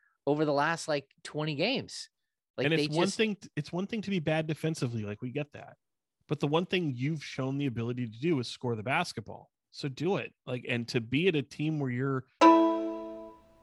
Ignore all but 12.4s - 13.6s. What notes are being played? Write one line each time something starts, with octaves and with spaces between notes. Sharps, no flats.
A3 E4 E5